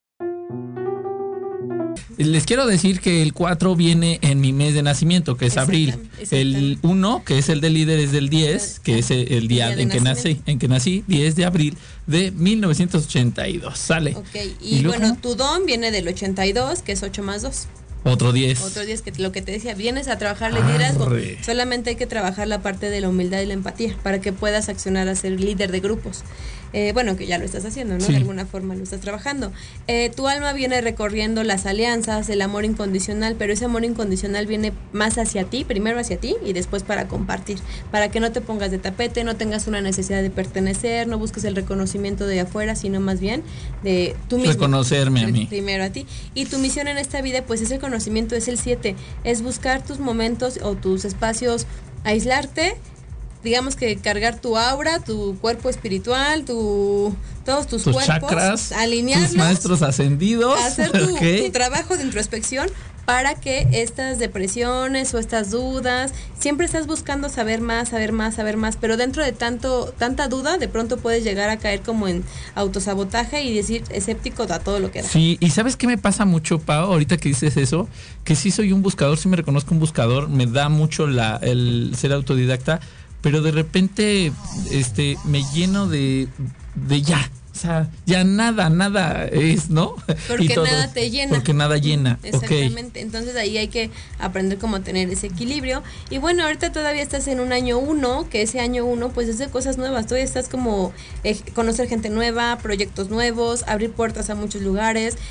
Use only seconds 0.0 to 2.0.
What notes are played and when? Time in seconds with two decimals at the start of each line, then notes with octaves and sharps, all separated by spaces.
0.20 F4
0.49 B2
0.76 F#4
0.86 G4
0.96 F#4
1.04 G4
1.19 G4
1.32 F#4
1.43 G4
1.51 F#4
1.60 B2
1.70 F4
1.79 E4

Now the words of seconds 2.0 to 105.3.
les quiero decir que el 4 viene en mi mes de nacimiento, que es abril. El 1, que es el de líder, es del 10, que es el, día, en que nací, en que nací, 10 de abril de 1982. Sale. Ok, y, bueno, tu don viene del 82, que es 8 más 2. Otro 10. Otro 10, que lo que te decía, vienes a trabajar liderazgo. Solamente hay que trabajar la parte de la humildad y la empatía para que puedas accionar a ser líder de grupos. Eh, bueno, que ya lo estás haciendo, ¿no? De alguna forma lo estás trabajando. Eh, tu alma viene recorriendo las alianzas, el amor incondicional, pero ese amor incondicional viene más hacia ti, primero hacia ti y después para compartir. Para que no te pongas de tapete, no tengas una necesidad de pertenecer, no busques el reconocimiento de afuera, sino más bien de tú mismo. Reconocerme a mí. Primero a ti. Y tu misión en esta vida, pues es el conocimiento es el 7, es buscar tus momentos o tus espacios, aislarte, digamos que cargar tu aura, tu cuerpo espiritual, tu todos tus, cuerpos, chakras, alinearlos, tus maestros ascendidos, hacer tu, trabajo de introspección para que estas depresiones o estas dudas, siempre estás buscando saber más, saber más, saber más, pero dentro de tanto tanta duda, de pronto puedes llegar a caer como en autosabotaje y decir escéptico a todo lo que da. Sí, y sabes qué me pasa mucho, Pau, ahorita que dices eso, que sí soy un buscador, sí me reconozco un buscador, me da mucho la, el ser autodidacta, pero de repente este me lleno de, de ya, sea, ya nada, nada es, ¿no? Porque nada te llena. Porque nada llena. Exactamente. Entonces ahí hay que aprender cómo tener ese equilibrio. Y bueno, ahorita todavía estás en un año uno, que ese año uno pues es de cosas nuevas. Todavía estás como eh, conocer gente nueva, proyectos nuevos, abrir puertas a muchos lugares.